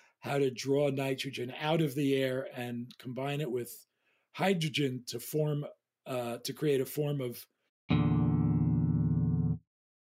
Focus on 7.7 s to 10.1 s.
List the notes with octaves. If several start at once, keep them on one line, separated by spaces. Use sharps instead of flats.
E2 A#2 D3